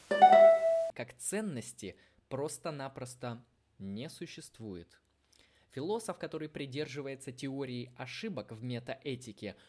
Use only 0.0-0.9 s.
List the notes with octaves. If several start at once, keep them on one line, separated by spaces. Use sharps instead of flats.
D5
F#5
E5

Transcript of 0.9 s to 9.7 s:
как ценности– просто-напросто не существует. Философ, который придерживается теории ошибок в метаэтике,